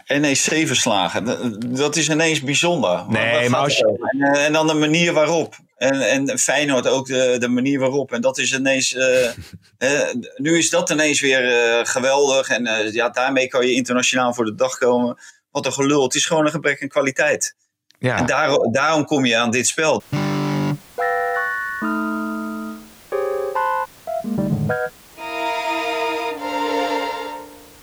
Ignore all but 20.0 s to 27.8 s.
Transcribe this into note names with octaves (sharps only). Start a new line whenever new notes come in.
D3 G3
B4 F5 G5 E6 A6 A#6
C#6 F#6 A6 A#6
A3 D#4 D#6 F6
G4 G#4 C5 C#5
C5 A5 B5 C6 F#6
E5 F5
G#3 A#3
C2 D3 G3 A3 D#4 D5
F2 A2 D3 D#3 G#3
B4 D#5 F#5 F6 G6 G#6
E4 A#4 F5 A#5 D#6
D4 A4 A#4 C5 F5 A#5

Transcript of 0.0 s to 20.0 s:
NEC verslagen. Dat- is ineens bijzonder. Nee, maar als je-? En, eh, en dan de manier waarop. En, en Feyenoord ook de, de manier waarop. En dat is ineens... eh, eh, nu is dat ineens weer eh, geweldig. En eh, ja, daarmee kan je internationaal voor de dag komen. Wat een gelul. Het is gewoon een gebrek aan kwaliteit. En Ja. daarom, daarom kom je aan dit spel.